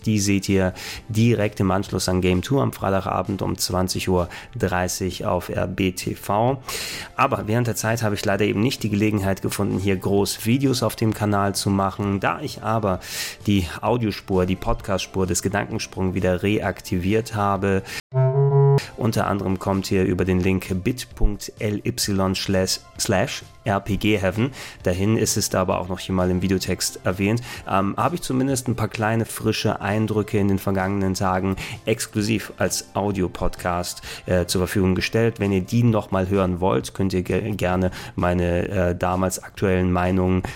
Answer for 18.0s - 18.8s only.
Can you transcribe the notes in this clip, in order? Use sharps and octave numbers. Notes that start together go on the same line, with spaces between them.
C3
C#3
C#3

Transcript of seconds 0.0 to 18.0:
Die seht ihr direkt im Anschluss an Game 2 am Freitagabend um 20.30 Uhr auf RBTV. Aber während der Zeit habe ich leider eben nicht die Gelegenheit gefunden, hier groß Videos auf dem Kanal zu machen. Da ich aber die Audiospur, die Podcastspur des Gedankensprung wieder reaktiviert habe,